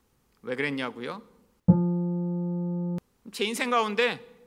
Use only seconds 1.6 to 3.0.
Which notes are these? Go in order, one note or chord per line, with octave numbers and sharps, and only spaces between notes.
F3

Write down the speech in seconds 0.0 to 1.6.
왜 그랬냐고요?